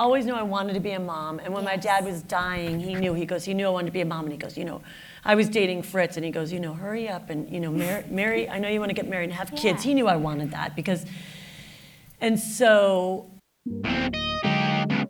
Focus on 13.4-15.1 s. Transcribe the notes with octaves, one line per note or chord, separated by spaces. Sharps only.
G2 A#3
D1 E2 A#3 C4
D#5
D3 F#3 G#3 D#4 G4
C#2 B2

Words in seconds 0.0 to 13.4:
always knew I wanted to be a mom. And when my dad was dying, he knew, he goes, he knew I wanted to be a mom. And he goes, you know, I was dating Fritz. And he goes, you know, hurry up and, you know, marry, marry I know you want to get married and have kids. He knew I wanted that because, and so,